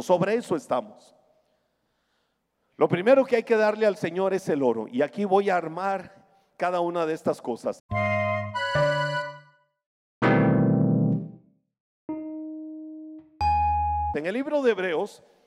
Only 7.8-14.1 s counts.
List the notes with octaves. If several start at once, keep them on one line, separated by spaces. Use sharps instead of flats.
G#2 D#5 F5 C6
C#5 B5 F#6
D3 D5
B2 D#3 E3 G3 A3 C4
D#4
D#2 G#5